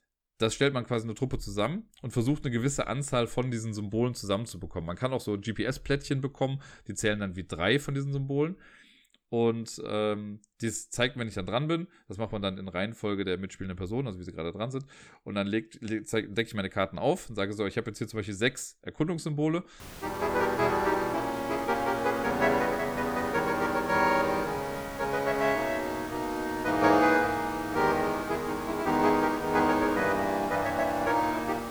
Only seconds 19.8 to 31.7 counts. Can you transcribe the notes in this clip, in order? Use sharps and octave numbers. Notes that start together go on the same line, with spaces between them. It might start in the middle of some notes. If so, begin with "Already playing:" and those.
E2 B2 G3 D#4 G4
E4 G#4
B4
G4 A#4
E2 B2 G3 E4 G#4
D#4 G4
A#2 A#3 C#4 E4
E4 G#4
A#2 A#3 C#4 G4 A#4
G4 A#4
G#4 B4
E2 C#3 G3 B3 A#4 C#5
C#5 E5
B4 D#5
E2 C#3 G3 B3 C#5 E5
B4 D#5
B4 D#5
E2 D#3 G3 A#4 C#5
A#4 C#5
G4 A#4
A#4 C#5
E2 D#3 G3 A#4 C#5
C#3 G#3 C#4
C#3 G#3 C#4 A#4 C#5
B4 D#5
C#5 E5
C#5 E5
B2 A#3 D#4
B2 A#3 D#4
G#2 E3 A#3 D#4 B4 D#5
A#4 C#5
G#4 B4
G#2 E3 A#3 D#4
E2 D#3 G#3 G4 A#4
E2 D#3 G#3 E4 G#4
D#4
E4
E4
E2 D#3 G#3 B3 D#4 G4
E4 G#4
G4 A#4
E2 D#3 G#3 B3 D#4
G#4 B4
A#4 C#5
A#4 C#5
G2 E3 G3 A#3 B4 D#5
G2 E3 G3 A#3 B4 D#5
C#5 E5
C#5 E5
A#2 A#3 D#4 A#4 C#5
E4
D#4 G4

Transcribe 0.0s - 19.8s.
das stellt man quasi eine Truppe zusammen und versucht eine gewisse Anzahl von diesen Symbolen zusammenzubekommen. Man kann auch so GPS-Plättchen bekommen, die zählen dann wie drei von diesen Symbolen. Und ähm, dies zeigt, wenn ich dann dran bin. Das macht man dann in Reihenfolge der mitspielenden Personen, also wie sie gerade dran sind. Und dann legt, leg, decke ich meine Karten auf und sage so, ich habe jetzt hier zum Beispiel sechs Erkundungssymbole.